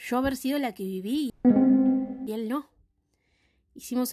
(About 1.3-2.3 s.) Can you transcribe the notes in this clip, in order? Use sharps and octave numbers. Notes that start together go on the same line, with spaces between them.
B3
G#3
C4